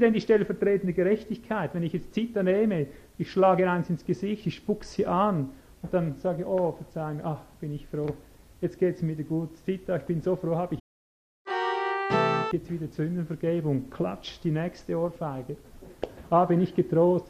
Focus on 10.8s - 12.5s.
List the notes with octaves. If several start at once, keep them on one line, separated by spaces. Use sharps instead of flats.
F#4 G4 A#4
C3 E3 A3 A4